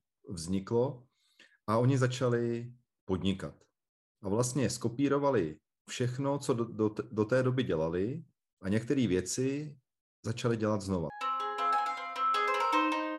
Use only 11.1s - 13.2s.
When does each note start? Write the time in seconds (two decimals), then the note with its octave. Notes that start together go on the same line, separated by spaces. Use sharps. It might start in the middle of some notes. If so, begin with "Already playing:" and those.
Already playing: G#5
11.21 C4
11.40 G#4
11.58 C4 F5
11.73 G#5
11.78 C4
11.86 F5
11.97 C4
12.16 C4
12.34 G#4 D#5
12.47 C5
12.54 C4
12.60 A#4
12.73 D#4 C5
12.92 D#4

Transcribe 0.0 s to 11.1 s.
vzniklo a oni začali podnikat. A vlastně skopírovali všechno, co do, do, do té doby dělali a některé věci začali dělat znova.